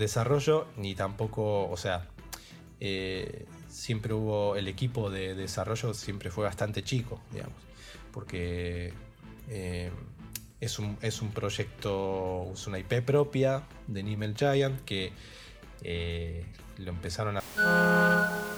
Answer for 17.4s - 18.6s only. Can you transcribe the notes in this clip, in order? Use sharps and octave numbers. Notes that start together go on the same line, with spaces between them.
F3 G#3 F#6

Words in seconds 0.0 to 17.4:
desarrollo, ni tampoco, o sea, eh, siempre hubo, el equipo de desarrollo siempre fue bastante chico, digamos, porque... Eh, es un, es un proyecto, es una IP propia de Nimel Giant que eh, lo empezaron a